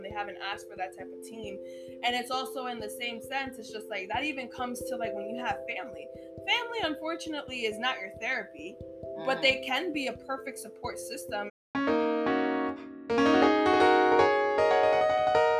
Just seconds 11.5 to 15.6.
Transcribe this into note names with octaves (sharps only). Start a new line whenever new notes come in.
C#4
A#3 D#4
C#4 F#4
A#3
C#4
D#4
F#4
D#4 G#4
F#4
G#4
F#4 A#4
A#4
G#4 C#5
A#4 D#5
C#5 F#5
D#5
F#5
D#5
F#5
D#5
F#5
A#4 D#5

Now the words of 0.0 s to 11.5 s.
They haven't asked for that type of team. And it's also in the same sense, it's just like that even comes to like when you have family. Family, unfortunately, is not your therapy, mm. but they can be a perfect support system